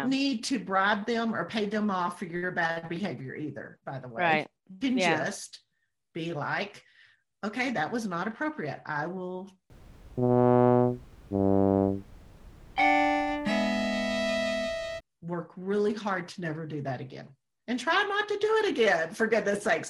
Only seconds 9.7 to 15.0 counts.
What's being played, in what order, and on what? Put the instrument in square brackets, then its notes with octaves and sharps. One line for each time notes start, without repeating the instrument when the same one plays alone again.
[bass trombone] B2
G2
[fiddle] D4 [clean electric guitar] F#5 G5
[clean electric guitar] G#3 B3 [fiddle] D#5 E5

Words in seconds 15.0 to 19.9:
work really hard to never do that again. And try not to do it again, for goodness sakes.